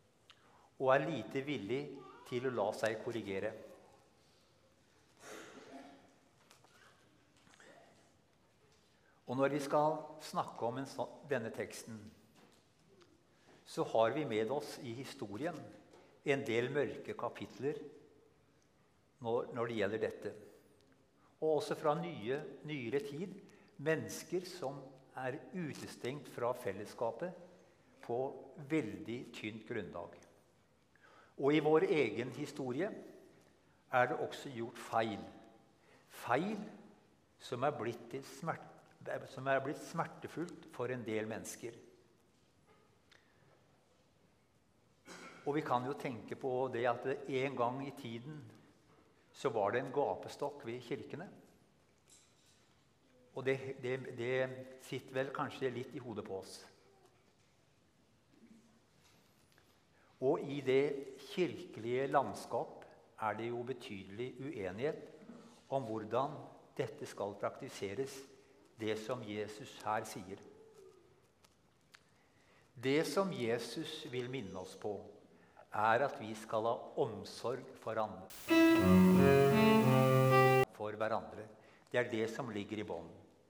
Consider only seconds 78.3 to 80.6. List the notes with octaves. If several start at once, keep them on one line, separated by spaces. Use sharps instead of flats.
E4
F#2
C#3
A3
C3
G4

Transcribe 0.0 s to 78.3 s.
og er lite villig til å la seg korrigere. Og når vi skal snakke om sånn, denne teksten, så har vi med oss i historien en del mørke kapitler når, når det gjelder dette. Og også fra nye, nyere tid mennesker som er utestengt fra fellesskapet på veldig tynt grunnlag. Og i vår egen historie er det også gjort feil. Feil som er blitt smerte som er blitt smertefullt for en del mennesker. Og vi kan jo tenke på det at en gang i tiden så var det en gapestokk ved kirkene. Og det, det, det sitter vel kanskje litt i hodet på oss. Og i det kirkelige landskap er det jo betydelig uenighet om hvordan dette skal praktiseres, det som Jesus her sier. Det som Jesus vil minne oss på, er at vi skal ha omsorg for,